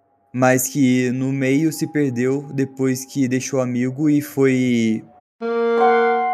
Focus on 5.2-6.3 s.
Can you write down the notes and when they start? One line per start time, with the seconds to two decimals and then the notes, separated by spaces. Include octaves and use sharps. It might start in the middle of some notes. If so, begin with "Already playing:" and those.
5.42 A#3
5.78 F#5 C6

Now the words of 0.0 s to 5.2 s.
mas que no meio se perdeu depois que deixou amigo e foi